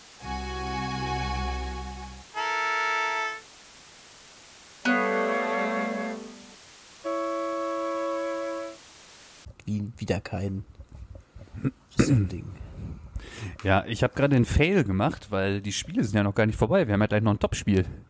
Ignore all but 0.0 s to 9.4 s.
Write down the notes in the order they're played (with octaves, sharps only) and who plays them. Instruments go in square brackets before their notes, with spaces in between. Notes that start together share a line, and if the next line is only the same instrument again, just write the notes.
[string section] C2 F#4 G#5
[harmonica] E4 A4 A#4
[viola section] G3 A3 [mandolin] B3 F#6 [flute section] C#5 F5
[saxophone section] E4 C#5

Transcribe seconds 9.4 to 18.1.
wie, wieder keinen. Das ist so ein Ding. Ja, ich habe gerade einen Fail gemacht, weil die Spiele sind ja noch gar nicht vorbei. Wir haben ja gleich noch ein Topspiel.